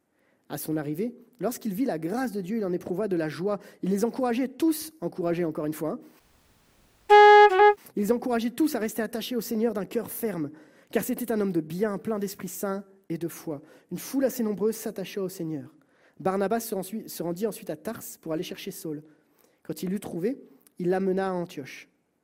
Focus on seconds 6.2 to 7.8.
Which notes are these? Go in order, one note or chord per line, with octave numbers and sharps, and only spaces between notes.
G#4
F#4
G#4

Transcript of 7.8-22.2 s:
il les encourageait tous à rester attachés au Seigneur d'un cœur ferme, car c'était un homme de bien, plein d'esprit saint et de foi. Une foule assez nombreuse s'attacha au Seigneur. Barnabas se rendit ensuite à Tars pour aller chercher Saul. Quand il l'eut trouvé, il l'amena à Antioche.